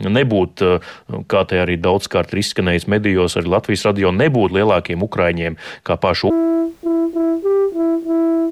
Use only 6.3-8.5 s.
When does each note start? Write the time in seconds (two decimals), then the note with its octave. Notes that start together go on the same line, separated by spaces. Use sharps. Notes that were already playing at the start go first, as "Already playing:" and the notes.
Already playing: E4
6.84 E4
7.15 E4
7.44 G4
7.75 E4
8.05 E4